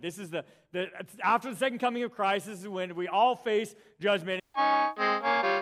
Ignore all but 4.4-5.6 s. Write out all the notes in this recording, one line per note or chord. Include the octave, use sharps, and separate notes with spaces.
D#4 G#5 C#6
G#3 C4
A#3 C#5 G#5
G3 F4 C#5